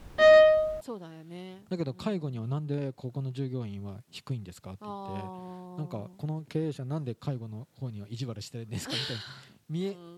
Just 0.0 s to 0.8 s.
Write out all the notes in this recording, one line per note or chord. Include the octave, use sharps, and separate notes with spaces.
D#5